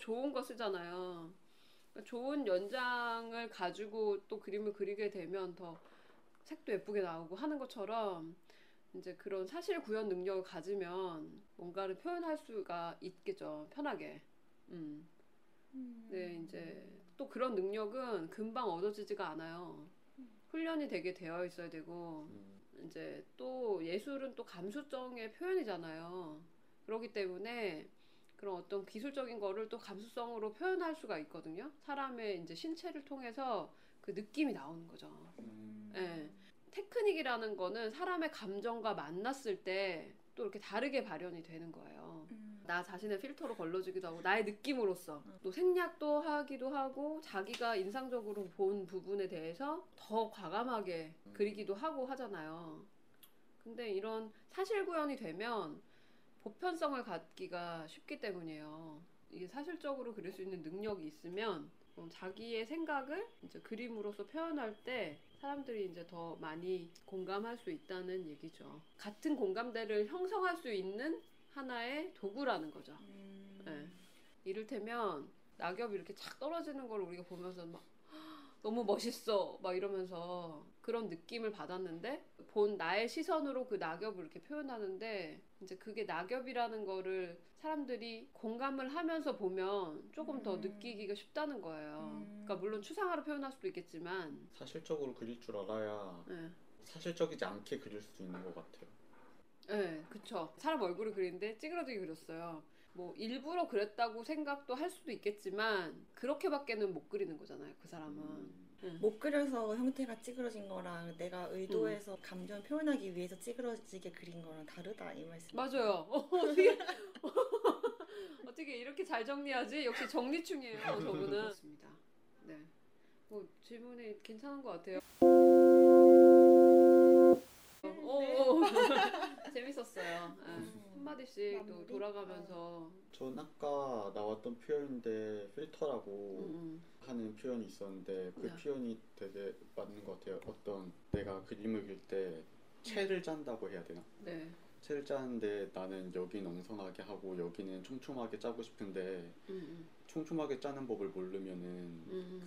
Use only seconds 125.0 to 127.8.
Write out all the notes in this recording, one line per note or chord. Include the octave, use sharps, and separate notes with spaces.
C4 F4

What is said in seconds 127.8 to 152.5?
네, 어, 네. 어. 재밌었어요. 네. 음. 한마디씩 또? 돌아가면서 전 아까 나왔던 표현인데 필터라고 음, 음. 하는 표현이 있었는데 그 네. 표현이 되게 맞는 것 같아요. 어떤 내가 그림을 그릴 때 채를 짠다고 해야 되나? 네. 채를 짜는데 나는 여긴 엉성하게 하고 여기는 촘촘하게 짜고 싶은데 음, 음. 촘촘하게 짜는 법을 모르면은 음.